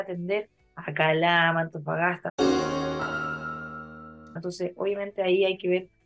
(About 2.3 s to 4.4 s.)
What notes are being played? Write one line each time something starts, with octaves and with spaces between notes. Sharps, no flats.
D#2 C#4 F#4 C5 F#5
E6 F6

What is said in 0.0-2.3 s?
a atender a Calama, Antofagasta.